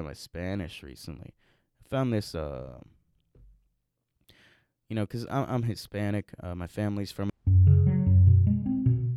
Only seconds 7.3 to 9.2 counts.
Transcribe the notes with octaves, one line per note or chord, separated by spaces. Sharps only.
F#2
C#3
F#3
F#2
B2
G#3
C4
B2